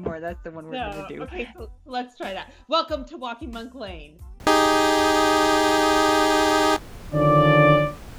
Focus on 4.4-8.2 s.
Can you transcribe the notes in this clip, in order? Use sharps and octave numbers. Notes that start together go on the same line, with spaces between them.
D#4 G4 G#4
D3 D#3 F3 C#4 D5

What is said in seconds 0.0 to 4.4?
more. That's the one we're no, gonna do. Okay, so let's try that. Welcome to Walking Monk Lane.